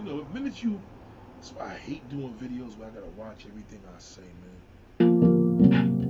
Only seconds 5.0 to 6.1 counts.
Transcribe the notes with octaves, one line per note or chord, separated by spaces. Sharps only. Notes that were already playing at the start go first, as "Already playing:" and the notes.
Already playing: F3 A#3 F4
F3 A#3 F4
C3 F#3 A#3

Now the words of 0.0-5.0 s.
know, the minute you. That's why I hate doing videos where I gotta watch everything I say, man.